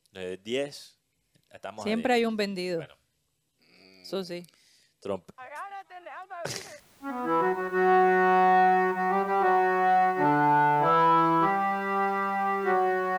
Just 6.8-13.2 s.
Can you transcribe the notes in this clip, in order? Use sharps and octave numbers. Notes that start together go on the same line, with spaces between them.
C#4
B3
E3 E4
F#3 F#4
F#3 F#4
F#3 F#4
F#3 F#4
G3 G4
G3 G4
F#3 F#4
D3 D4
E3 E4
G3 G4
F#3 F#4